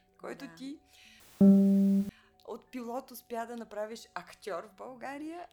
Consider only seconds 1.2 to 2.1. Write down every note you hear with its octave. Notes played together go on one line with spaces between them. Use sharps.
G3